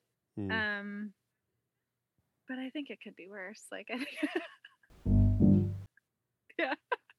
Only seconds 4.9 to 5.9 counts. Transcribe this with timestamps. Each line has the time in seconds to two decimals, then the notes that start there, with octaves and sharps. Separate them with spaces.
5.06 G1
5.40 G2 D3 F3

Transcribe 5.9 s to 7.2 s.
yeah.